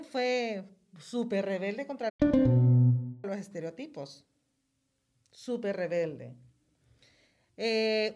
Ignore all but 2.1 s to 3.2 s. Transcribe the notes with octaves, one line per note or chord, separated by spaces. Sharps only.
D4
C4
B2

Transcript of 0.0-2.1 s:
fue súper rebelde contra